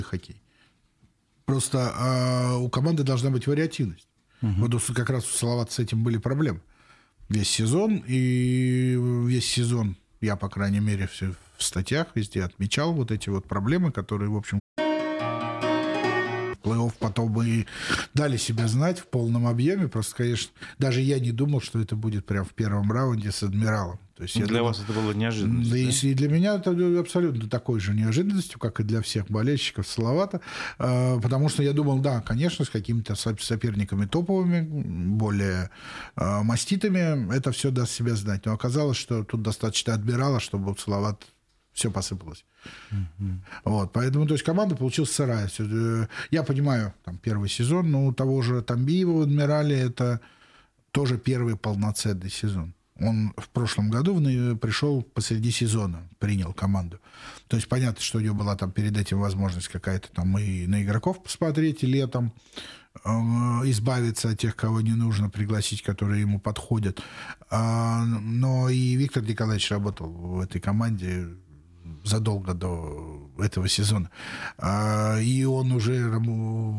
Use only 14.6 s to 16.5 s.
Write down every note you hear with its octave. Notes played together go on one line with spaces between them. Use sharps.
F#3 D#4
F#3
A#2
A#2
F#3 D#4
F#3
G#4
A#2 F#4
A#2